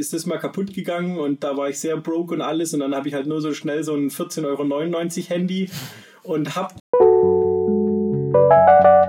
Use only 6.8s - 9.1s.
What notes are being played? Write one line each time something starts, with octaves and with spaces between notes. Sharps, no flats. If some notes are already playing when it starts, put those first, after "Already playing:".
B4
F#2 F#4 A4
F#2
F#2
G#3
F#2
C#3
F#2 B4 D5
E5 G#5
F#2
D5 F#5
F#2
D5 F#5